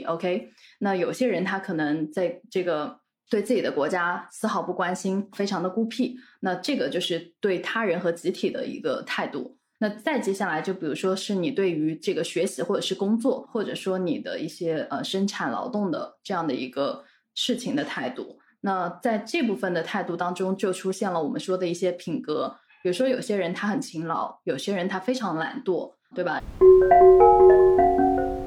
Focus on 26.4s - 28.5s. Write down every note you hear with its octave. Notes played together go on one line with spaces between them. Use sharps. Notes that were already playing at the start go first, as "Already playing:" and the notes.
F#4
C#5
F5
F#4
A#4 G#5
F#4
D#5
F#4
C#4 F5
C#4
C5